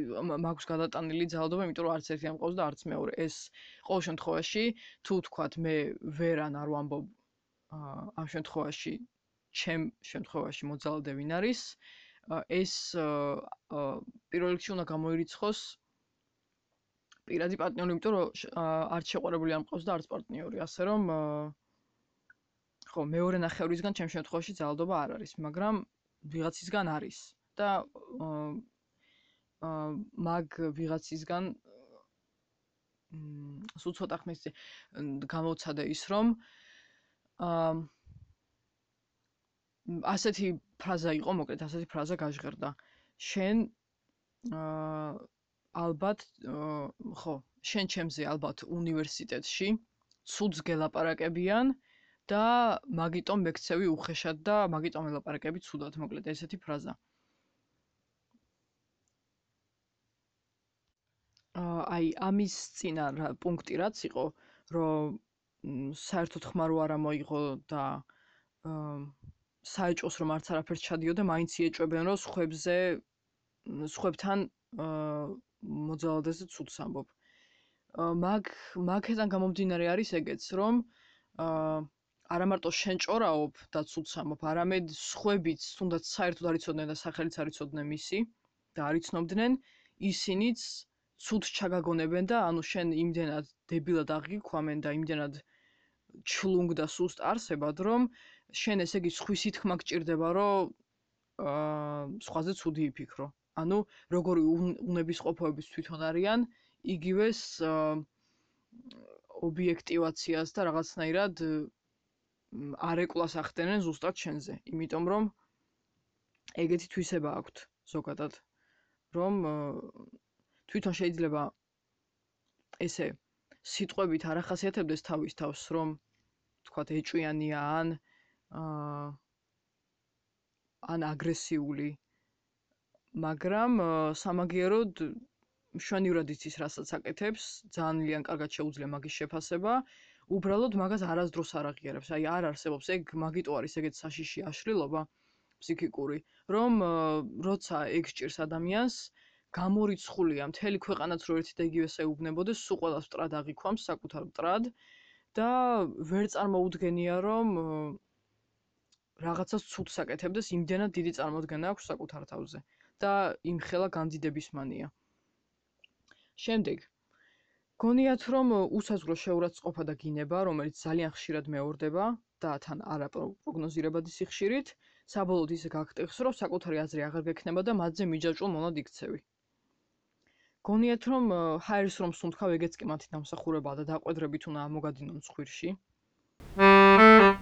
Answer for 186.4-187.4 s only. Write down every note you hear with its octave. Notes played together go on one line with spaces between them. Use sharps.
G3
A3
G3